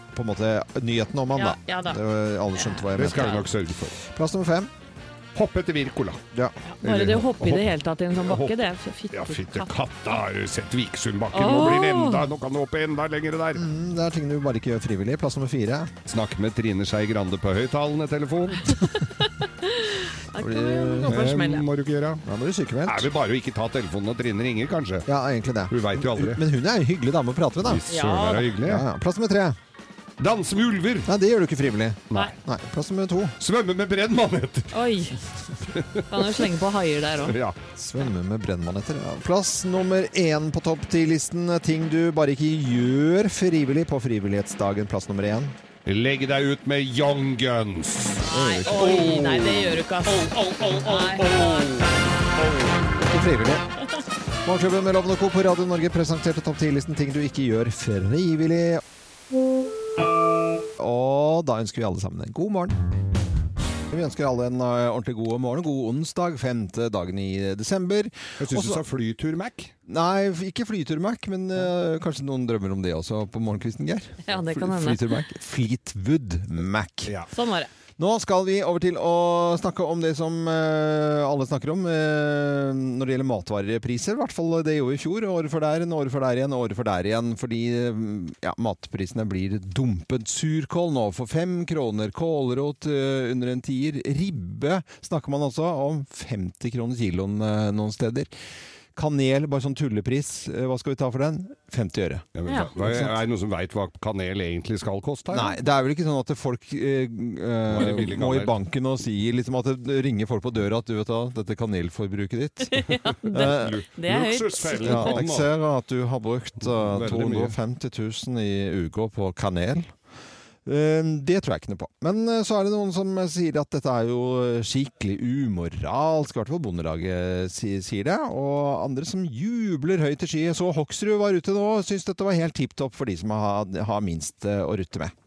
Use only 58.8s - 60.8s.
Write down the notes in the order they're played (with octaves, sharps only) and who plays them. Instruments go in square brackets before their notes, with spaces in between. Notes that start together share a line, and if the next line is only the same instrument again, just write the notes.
[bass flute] C4
A4
[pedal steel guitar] E3 E5 D6